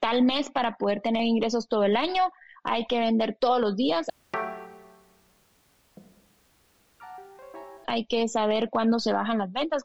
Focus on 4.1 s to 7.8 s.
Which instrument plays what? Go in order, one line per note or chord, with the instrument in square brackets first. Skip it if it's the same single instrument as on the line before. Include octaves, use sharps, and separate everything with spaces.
[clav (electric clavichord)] F#3 A3 G4
[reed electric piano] F#5 A5 A#5 D6 F6
G4
C5 C#5
E4 G4 C#5 E5 G#5 A#5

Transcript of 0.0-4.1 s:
tal mes para poder tener ingresos todo el año, hay que vender todos los días,